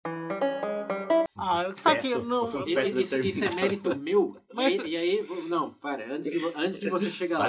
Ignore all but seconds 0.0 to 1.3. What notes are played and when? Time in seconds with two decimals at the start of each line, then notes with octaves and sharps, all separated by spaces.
0.05 E3
0.30 G3
0.41 C#4
0.63 G#3
0.90 G3
1.10 E4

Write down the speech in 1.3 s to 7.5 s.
Ah, sabe que eu não. Isso, isso é mérito meu? Mas- E, aí- e aí, não, para, antes de, antes de você chegar lá.